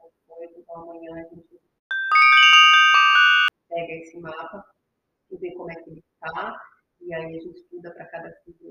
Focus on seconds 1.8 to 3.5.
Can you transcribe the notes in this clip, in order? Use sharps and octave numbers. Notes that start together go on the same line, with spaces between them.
G6
D#6 C#7
D7
G6 F#7
F7
D#6 F7
G6
D6
F#6